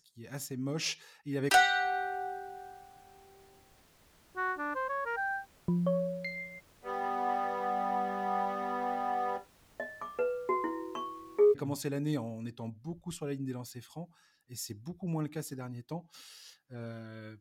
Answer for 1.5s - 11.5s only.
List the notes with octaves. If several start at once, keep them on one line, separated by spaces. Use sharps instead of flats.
G4 F#5
F#4
D4
C5
C#5
A#4
G5
F3
C#5
C7
G3 B3
D#5
D6
B4
F#4
E4
C#6
G#4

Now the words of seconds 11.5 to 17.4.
commencé l'année en étant beaucoup sur la ligne des lancers francs, et c'est beaucoup moins le cas ces derniers temps. Euh,